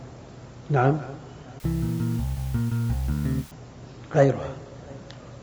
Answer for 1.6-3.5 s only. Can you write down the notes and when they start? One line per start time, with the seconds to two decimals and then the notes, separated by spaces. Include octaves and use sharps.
1.64 C2 E3
1.82 A#2
2.00 A#2
2.19 C2
2.37 C2
2.54 A#2
2.71 A#2
2.90 C2
3.08 D2
3.25 C3